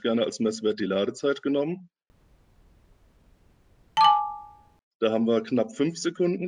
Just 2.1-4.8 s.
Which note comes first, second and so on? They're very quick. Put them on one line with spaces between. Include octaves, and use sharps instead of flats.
A5 D6 G#5